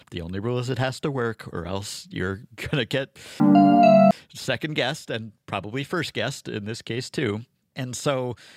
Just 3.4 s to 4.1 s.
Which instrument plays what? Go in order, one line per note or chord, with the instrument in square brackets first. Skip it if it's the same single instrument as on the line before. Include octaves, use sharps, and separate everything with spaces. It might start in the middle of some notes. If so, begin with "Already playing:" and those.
Already playing: [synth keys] D3 G3 A#3 D4
F5
E5